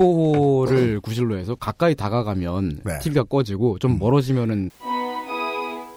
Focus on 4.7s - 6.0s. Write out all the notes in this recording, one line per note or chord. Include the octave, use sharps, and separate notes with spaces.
B3 D#4 F#4 B5
B3 E4 G#4 D#6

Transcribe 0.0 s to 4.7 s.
보호를 구실로 해서 가까이 다가가면 네. TV가 꺼지고 좀 멀어지면은